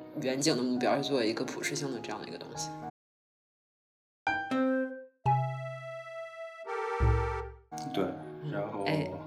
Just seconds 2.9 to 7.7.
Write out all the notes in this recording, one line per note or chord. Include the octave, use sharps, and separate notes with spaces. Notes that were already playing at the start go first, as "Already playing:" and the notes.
G5
C4 C5
C3 E5 G#5
G4 A4 A#4
C2 A2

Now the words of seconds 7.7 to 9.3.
对，然后、哎